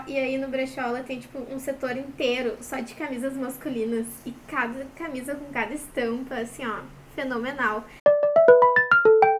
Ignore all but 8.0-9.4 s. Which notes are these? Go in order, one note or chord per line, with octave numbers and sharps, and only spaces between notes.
D5
D5
E5
B4
B5
A6
F6
A4
G5